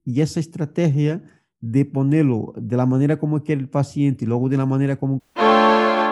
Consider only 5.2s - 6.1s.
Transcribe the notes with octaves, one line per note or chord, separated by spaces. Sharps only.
A3 D4 F4 A4 C#5 G5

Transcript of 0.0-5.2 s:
Y esa estrategia de ponerlo de la manera como quiere el paciente y luego de la manera como